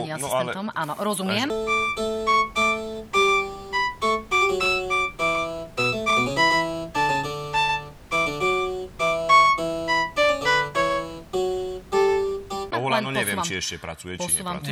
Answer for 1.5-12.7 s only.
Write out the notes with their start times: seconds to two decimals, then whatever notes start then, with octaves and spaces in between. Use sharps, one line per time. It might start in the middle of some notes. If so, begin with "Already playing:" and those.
Already playing: A3 A4
1.68 D6
1.97 A3 A4
2.27 C#6
2.56 A3 A4 D6
3.14 G3 G4 D6
3.73 B5
4.02 A3 A4 C#6
4.31 F#4 D6
4.41 G4
4.49 F#3 F#4
4.60 F#3 F#4 E6
4.90 D6
5.19 E3 E4 D6
5.78 B2 B3 E6
5.92 A3
6.07 A3 D6
6.17 B2 B3
6.26 C#3 C#4
6.36 E3 E4 B5
6.50 E3 E4
6.95 D3 D4 A5
7.09 C#3 C#4
7.24 D3 D4
7.54 A5
8.12 E3 E4 D6
8.26 D3 D4
8.41 F#3 F#4 D6
9.00 E3 E4 D6
9.29 C#6
9.58 E3 E4
9.88 B5
10.17 D4 D5
10.29 C#4
10.41 D3 D4 B4
10.75 E3 E4 C#5
11.34 F#3 F#4
11.92 G3 G4 A4
12.51 G3 G4